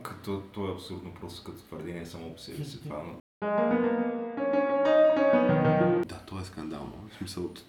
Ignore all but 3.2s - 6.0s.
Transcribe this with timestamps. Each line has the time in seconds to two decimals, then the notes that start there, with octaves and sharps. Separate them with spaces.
3.42 G#3
3.58 A#3
3.71 B3
3.84 A#3
4.37 C#4
4.53 C#4
4.69 C#4
4.85 D#4
5.09 D#4
5.16 C#4
5.33 B3
5.49 D#3
5.65 D#3
5.80 F3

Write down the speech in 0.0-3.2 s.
Като то е абсурдно просто като твърдение само по себе си това, но...